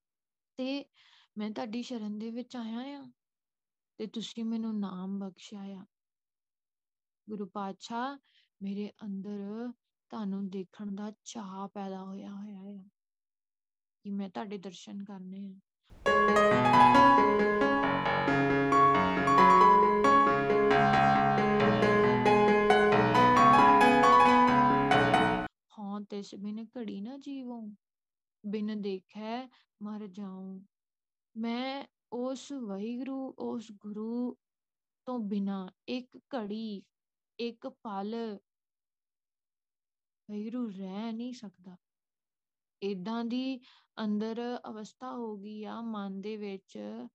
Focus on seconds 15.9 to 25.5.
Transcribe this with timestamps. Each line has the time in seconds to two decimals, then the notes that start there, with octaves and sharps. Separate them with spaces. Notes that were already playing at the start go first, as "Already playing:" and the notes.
16.06 G#3 C#5
16.28 G#3
16.36 D#5
16.51 B2
16.65 G#5
16.73 B2 B5
16.80 G#5
16.94 C#4 B5
17.18 G#3
17.39 G#3
17.61 C#4
17.83 F#1
18.06 F#1
18.28 C#3
18.50 C#3
18.72 C#3 C#6
18.95 F#2
19.17 C#3
19.27 C#6
19.38 F#3 B5
19.50 C#6
19.61 G#3 B5
19.83 G#3
20.04 C#4 C#6
20.27 C#3
20.50 G#3
20.71 C#2
20.93 C#2
21.15 C#2
21.38 G#3
21.60 B1
21.82 G#3
22.03 B2
22.26 G#3 G#5
22.48 G#3
22.70 G#3 F#5
22.92 B1
23.15 B3 B5
23.36 C#2 C#6
23.53 G#5
23.58 C#3 B5
23.81 B3 G#5
24.03 B3 C#6
24.12 B5
24.20 G#5
24.25 B3 B5
24.47 C#2 B5
24.70 C#3
24.91 B1 F#5
25.14 B1 F#5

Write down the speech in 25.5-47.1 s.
ਹਾਂ, ਤਿਸ ਬਿਨ ਘੜੀ ਨਾ ਜੀਵੋ, ਬਿਨ ਦੇਖੈ ਮਰ ਜਾਉ। ਮੈਂ ਉਸ ਵੈਗੁਰੂ ਉਸ ਗੁਰੂ ਤੋਂ ਬਿਨਾ ਇੱਕ ਘੜੀ, ਇੱਕ ਪਲ ਵੈਗੁਰੂ ਰਹਿ ਨਹੀਂ ਸਕਦਾ। ਇਦਾਂ ਦੀ ਅੰਦਰ ਅਵਸਥਾ ਹੋ ਗਈ ਆ ਮਨ ਦੇ ਵਿੱਚ